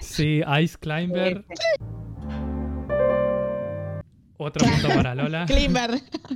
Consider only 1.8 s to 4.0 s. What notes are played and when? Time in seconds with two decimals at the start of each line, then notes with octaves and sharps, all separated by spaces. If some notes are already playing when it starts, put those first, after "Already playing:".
Already playing: A1 G2 D#3
2.17 D2 D3 A3 C4
2.89 C2 C3 G3 A#3 D5
2.99 C5
3.10 D5
3.62 G2 D#3 G3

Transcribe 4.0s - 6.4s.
Otro punto para Lola. Climber.